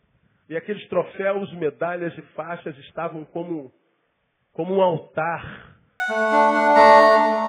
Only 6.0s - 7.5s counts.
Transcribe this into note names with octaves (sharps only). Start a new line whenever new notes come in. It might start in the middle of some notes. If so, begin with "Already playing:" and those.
Already playing: F#5
A3
D4
D4
A3 A#5